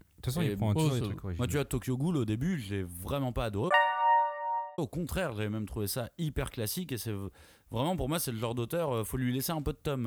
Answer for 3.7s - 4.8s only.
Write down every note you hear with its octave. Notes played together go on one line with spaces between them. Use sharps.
D5 F#5 A#5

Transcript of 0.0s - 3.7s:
De toute façon, il prend toujours des trucs originaux. Moi, tu vois, Tokyo Ghoul, au début, je l'ai vraiment pas adoré.